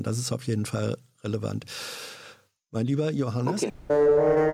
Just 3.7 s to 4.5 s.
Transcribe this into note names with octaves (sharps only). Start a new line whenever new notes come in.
D3
D3
D#3
D#3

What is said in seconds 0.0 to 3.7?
Das ist auf jeden Fall relevant. Mein lieber Johannes, okay.